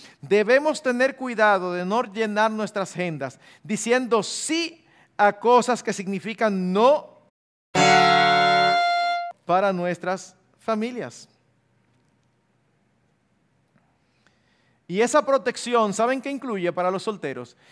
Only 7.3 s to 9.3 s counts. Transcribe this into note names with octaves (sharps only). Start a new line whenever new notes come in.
D3 F#3 F5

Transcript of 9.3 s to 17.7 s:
para nuestras familias. Y esa protección, ¿saben qué incluye para los solteros?